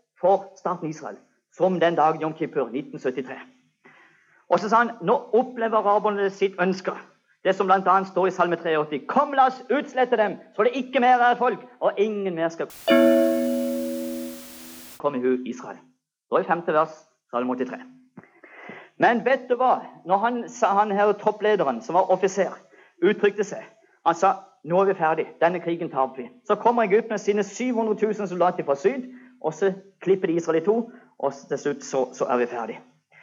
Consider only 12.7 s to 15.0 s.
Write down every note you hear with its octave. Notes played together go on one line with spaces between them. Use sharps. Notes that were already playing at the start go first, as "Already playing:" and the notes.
B3 E4 C#5 E5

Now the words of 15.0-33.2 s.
komme i hu Israel. Står i femte vers, Salme 83. Men vet du hva? Når han, han her topplederen, som var offiser, uttrykte seg Sa nå er vi ferdig. Denne krigen taper vi. Så kommer Egypt med sine 700 000 soldater fra syd, og så klipper de Israel i to, og til slutt så, så er vi ferdig.